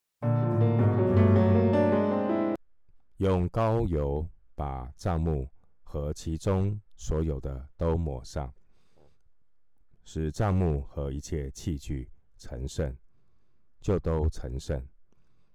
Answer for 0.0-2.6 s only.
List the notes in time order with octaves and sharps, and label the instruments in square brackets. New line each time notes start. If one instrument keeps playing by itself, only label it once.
[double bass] A#2 [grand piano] D3
[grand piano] F3
[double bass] A2
[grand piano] A#3
[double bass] G#2 [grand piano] B2
[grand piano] F#3
[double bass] G2
[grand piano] A3
F#3
A#3
D4
G#3
C4
E4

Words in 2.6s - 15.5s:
用膏油把帐幕和其中所有的都抹上，使帐幕和一切器具成圣，就都成圣。